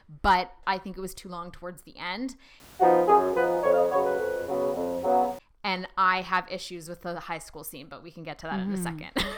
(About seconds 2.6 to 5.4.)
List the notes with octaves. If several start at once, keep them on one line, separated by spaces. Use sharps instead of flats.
F3 B3 D#4 F#4
F#2 G#4
F3 B3 D#4 B4
F2 C#5
F5
D#5
C#3 F#3 B3 C#5
B4
F2
C#3 F#3 B3
F2
C#3 F#3 B3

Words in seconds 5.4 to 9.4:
And I have issues with the high school scene, but we can get to that in a second.